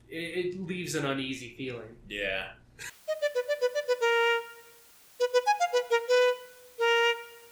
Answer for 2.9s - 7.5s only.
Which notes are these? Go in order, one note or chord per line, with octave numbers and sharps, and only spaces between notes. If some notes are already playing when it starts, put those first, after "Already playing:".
D#5
D5
B4
D5
B4
D5
B4
A#4
B4
B4
G#5
F5
B4
A#4
B4
A#4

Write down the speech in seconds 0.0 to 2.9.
it, it leaves an uneasy feeling. yeah.